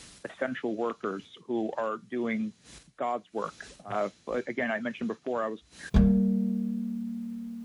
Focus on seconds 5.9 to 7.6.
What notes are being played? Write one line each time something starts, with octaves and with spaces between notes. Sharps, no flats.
G3 A#3